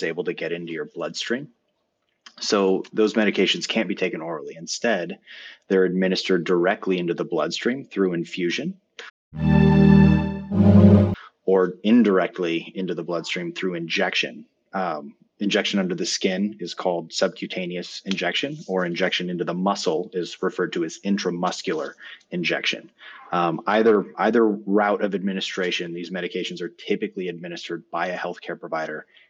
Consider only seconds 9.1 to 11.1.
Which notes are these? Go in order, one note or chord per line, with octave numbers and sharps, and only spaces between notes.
D#2 G3 A5
G2 F3 G3 G#3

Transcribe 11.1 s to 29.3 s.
or indirectly into the bloodstream through injection. Um, injection under the skin is called subcutaneous injection, or injection into the muscle is referred to as intramuscular injection. Um, either either route of administration, these medications are typically administered by a healthcare provider